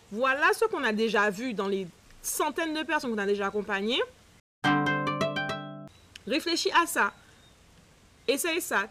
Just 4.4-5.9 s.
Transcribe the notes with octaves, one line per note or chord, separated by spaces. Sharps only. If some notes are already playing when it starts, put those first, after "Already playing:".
D3 G3 C4 C5
C5
D5
E5
G5
E5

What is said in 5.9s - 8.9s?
Réfléchis à ça. Essaye ça,